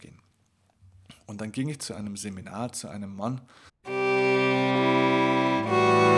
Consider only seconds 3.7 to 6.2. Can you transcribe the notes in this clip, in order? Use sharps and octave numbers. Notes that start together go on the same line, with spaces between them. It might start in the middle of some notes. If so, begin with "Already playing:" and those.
C3 G3 G4
E4
A2 E3 G3 F#4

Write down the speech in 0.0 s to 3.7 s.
gehen. Und dann ging ich zu einem Seminar, zu einem Mann,